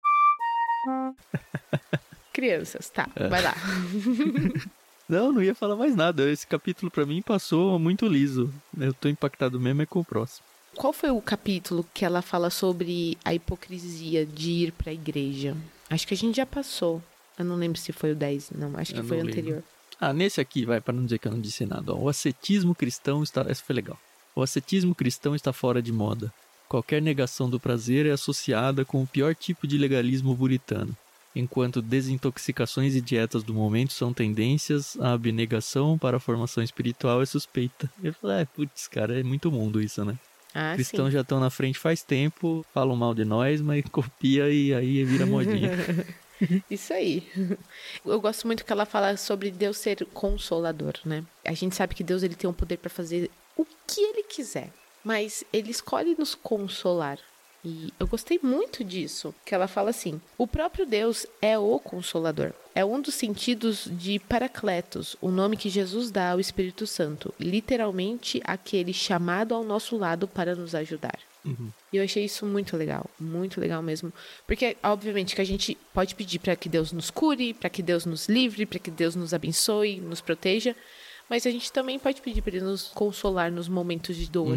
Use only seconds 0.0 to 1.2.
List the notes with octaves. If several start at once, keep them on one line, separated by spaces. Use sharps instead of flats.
D6
A#5
A#5
C4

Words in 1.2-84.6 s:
Crianças, tá, é. vai lá. Não, não ia falar mais nada. Esse capítulo para mim passou muito liso. Eu tô impactado mesmo é com o próximo. Qual foi o capítulo que ela fala sobre a hipocrisia de ir para a igreja? Acho que a gente já passou. Eu não lembro se foi o 10, não, acho que Eu foi o anterior. Ah, nesse aqui, vai, para não dizer que eu não disse nada. Ó, o ascetismo cristão está. Essa foi legal. O ascetismo cristão está fora de moda. Qualquer negação do prazer é associada com o pior tipo de legalismo puritano enquanto desintoxicações e dietas do momento são tendências, a abnegação para a formação espiritual é suspeita. Eu falei, ah, putz, cara, é muito mundo isso, né? Ah, Cristãos sim. já estão na frente faz tempo, falam mal de nós, mas copia e aí vira modinha. Isso aí. Eu gosto muito que ela fala sobre Deus ser consolador, né? A gente sabe que Deus ele tem o um poder para fazer o que ele quiser, mas ele escolhe nos consolar. E eu gostei muito disso, que ela fala assim: o próprio Deus é o consolador. É um dos sentidos de Paracletos, o nome que Jesus dá ao Espírito Santo, literalmente aquele chamado ao nosso lado para nos ajudar. Uhum. E eu achei isso muito legal, muito legal mesmo. Porque, obviamente, que a gente pode pedir para que Deus nos cure, para que Deus nos livre, para que Deus nos abençoe, nos proteja. Mas a gente também pode pedir para Ele nos consolar nos momentos de dor.